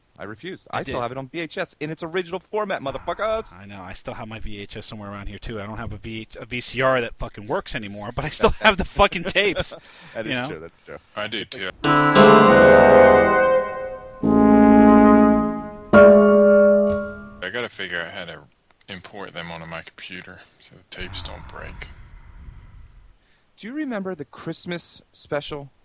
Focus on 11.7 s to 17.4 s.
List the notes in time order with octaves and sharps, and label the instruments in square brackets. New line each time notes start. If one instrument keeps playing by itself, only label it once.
[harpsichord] D3 [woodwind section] C4 D4 E4
[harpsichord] C#2 D3 G3 [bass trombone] A3 [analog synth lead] C5
[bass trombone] E2 [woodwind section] G4 D#5 F#5
[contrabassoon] A1 [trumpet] G#3
[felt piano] G#3 D5 E5 C#6 F6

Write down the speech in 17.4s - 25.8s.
I gotta figure out how to import them onto my computer so the tapes don't break. Do you remember the Christmas special